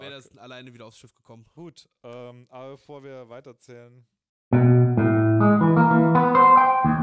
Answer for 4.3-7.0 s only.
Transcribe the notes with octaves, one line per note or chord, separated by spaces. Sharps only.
B2
A2
G#3
E3
A#3
E3
B3
C5
G5
D#2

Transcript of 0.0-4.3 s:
wäre das alleine wieder aufs Schiff gekommen. Gut, ähm, aber bevor wir weiterzählen,